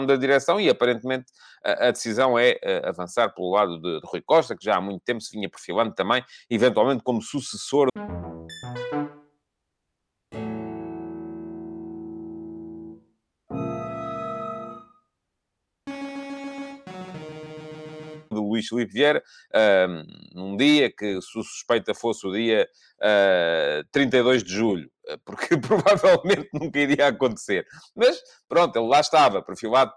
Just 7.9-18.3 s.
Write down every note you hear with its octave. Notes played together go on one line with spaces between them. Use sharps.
G#3
F2
E2
A6
B2
B4
D3
E2 A2 F#3
C#2 A#2 F3 E5 D#6
C#4
F#3
D#3